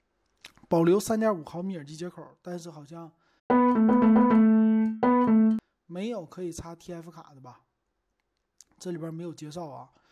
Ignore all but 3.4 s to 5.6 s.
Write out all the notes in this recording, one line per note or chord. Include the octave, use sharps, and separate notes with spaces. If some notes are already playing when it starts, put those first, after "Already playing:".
B3
A3
B3
A3
B3
A3
B3
A3